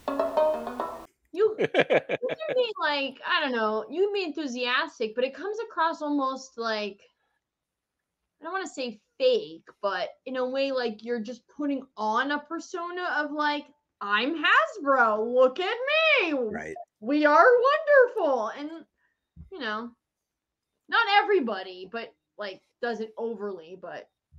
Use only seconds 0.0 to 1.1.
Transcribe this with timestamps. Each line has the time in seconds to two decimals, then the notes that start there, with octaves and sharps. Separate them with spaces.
0.08 C#4
0.19 E5
0.37 D#4
0.54 A#3
0.67 B3
0.80 E3